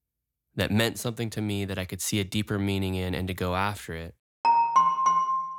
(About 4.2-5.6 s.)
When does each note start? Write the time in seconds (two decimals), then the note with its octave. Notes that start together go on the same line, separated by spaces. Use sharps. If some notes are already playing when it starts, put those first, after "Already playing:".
4.45 A#5
4.76 C6
5.06 C6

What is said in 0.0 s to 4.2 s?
that meant something to me that I could see a deeper meaning in and to go after it.